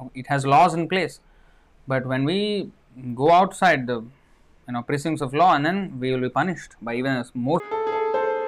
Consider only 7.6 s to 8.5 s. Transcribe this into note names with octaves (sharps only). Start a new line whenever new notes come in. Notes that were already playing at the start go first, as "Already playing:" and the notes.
Already playing: G#4
A4
G#4
A4
A4 C5